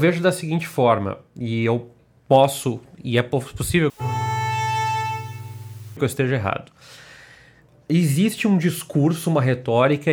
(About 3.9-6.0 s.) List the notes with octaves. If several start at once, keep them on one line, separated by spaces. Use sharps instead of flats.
G#2 B2 A4